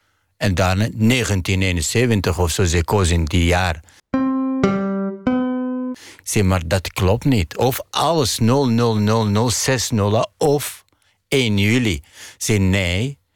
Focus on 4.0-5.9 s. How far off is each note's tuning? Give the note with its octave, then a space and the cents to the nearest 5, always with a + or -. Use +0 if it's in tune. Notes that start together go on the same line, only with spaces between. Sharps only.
C4 +15
G3 -5
B3 +45